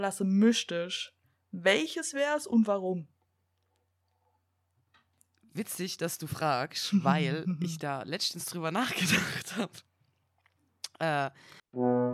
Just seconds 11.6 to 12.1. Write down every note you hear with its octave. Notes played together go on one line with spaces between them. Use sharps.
B2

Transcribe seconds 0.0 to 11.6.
lassen müsstest, welches wär's und warum? Witzig, dass du fragst, weil ich da letztens drüber nachgedacht habe. Äh,